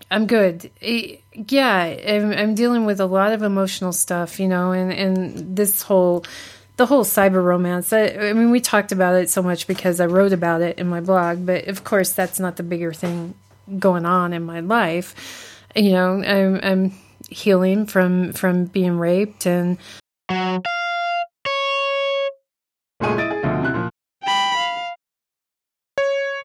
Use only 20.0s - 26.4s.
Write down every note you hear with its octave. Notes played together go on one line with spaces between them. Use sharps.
F#3
F5
C#5
F#1 A#2 G#3 A3 G#4 D#7
E4 D#5 A6 D7
G#4
D2 B2 D3 F3 E5
C3 E4 F#6
A#2 F3
G5 B5
F5
C#5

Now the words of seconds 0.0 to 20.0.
I'm good. Eh, Yeah, I'm, I'm dealing with a lot of emotional stuff, you know, and and this whole the whole cyber romance. I, I mean, we talked about it so much because I wrote about it in my blog, but of course, that's not the bigger thing going on in my life. You know, I'm, I'm healing from from being raped, and